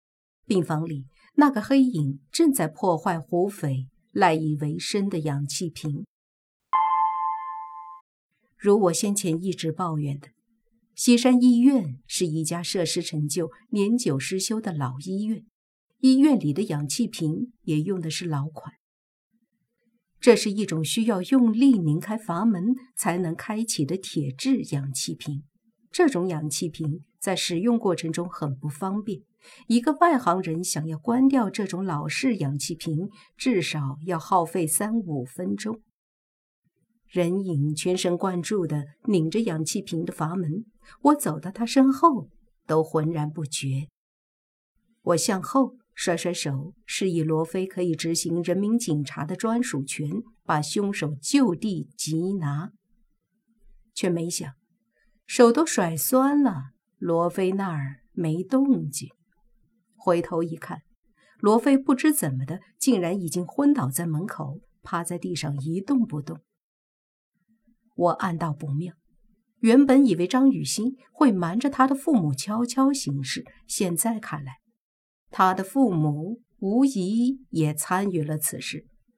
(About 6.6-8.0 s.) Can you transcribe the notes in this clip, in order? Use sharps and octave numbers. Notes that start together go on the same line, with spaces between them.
A5 C6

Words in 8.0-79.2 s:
如我先前一直抱怨的。西山医院是一家设施陈旧、年久失修的老医院，医院里的氧气瓶也用的是老款。这是一种需要用力拧开阀门才能开启的铁质氧气瓶。这种氧气瓶在使用过程中很不方便，一个外行人想要关掉这种老式氧气瓶，至少要耗费三五分钟。人影全神贯注地拧着氧气瓶的阀门，我走到他身后都浑然不觉。我向后甩甩手，示意罗非可以执行人民警察的专属权，把凶手就地缉拿。却没想，手都甩酸了，罗非那儿没动静。回头一看，罗非不知怎么的，竟然已经昏倒在门口，趴在地上一动不动。我暗道不妙，原本以为张雨欣会瞒着他的父母悄悄行事，现在看来，他的父母无疑也参与了此事，